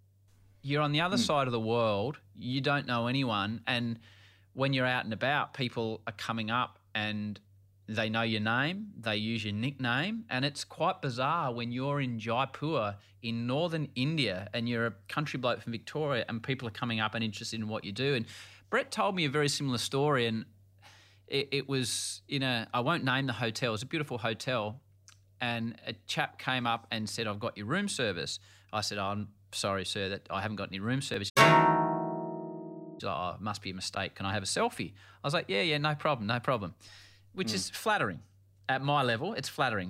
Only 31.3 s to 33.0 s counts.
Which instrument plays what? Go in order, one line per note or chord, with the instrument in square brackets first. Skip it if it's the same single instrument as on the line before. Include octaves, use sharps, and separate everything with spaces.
[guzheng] D#3 E3 F#3 A3 A#4 C#5